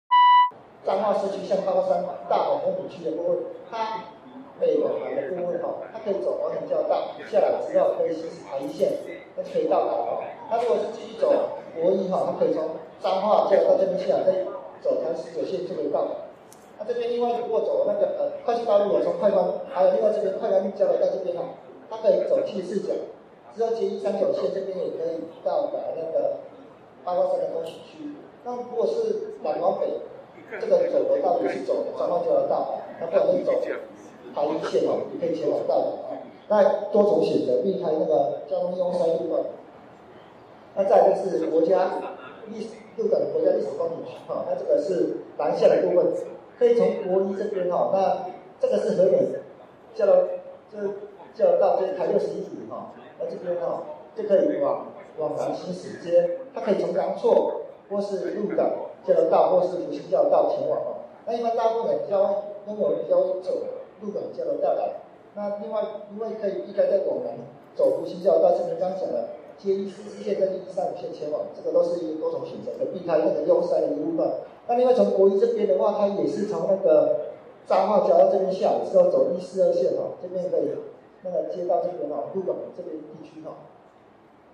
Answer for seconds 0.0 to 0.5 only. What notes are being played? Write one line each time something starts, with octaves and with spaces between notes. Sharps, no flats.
B5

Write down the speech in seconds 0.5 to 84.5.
彰化市区，像高山大宝风景区的部位，它。北往南的部位哈，它可以走完很较大，下来之后可以行驶台线，那就可以到达哈。那如果是继续走国一哈，它可以从彰化下来到这边下来，再走台十九线就可以到达那这边另外如果走那个呃快速道路，从快关，还有另外这边快关交流道这边哈，它可以走七十四甲，之后捷一三九线这边也可以到达那个八卦山的东西区。那如果是南往北，这个走的道也是走彰化交流道，那不然就走台一线哦，也可以前往到的。那多种选择，避开那个交通拥塞路段。那再一个是国家历史鹿港国家历史风景区哈，那这个是南下的部分，可以从国一这边哈，那这个是河源交流，这交流道就是台六十一里哈，那这边哈就可以往往南行驶街，它可以从阳朔或是鹿港交流道或是福兴交流道前往哈。那一般大部分交因为我们比较走鹿港交流道来，那另外因为可以避开再往南走福兴交流道这边刚讲了。接一四支线跟一三五线前往，这个都是一个多种选择，可避开那个拥塞的一部分。那另外从国一这边的话，它也是从那个彰化交到这边下来之后走一四二线哦，这边可以那个接到这边哦，鹿港这边地区哦。